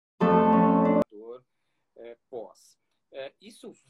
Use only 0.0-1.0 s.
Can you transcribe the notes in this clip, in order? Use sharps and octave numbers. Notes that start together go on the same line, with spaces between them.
F2 F3 A3 A4
C#4
D4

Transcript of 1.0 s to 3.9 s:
dor é, pós. É, isso,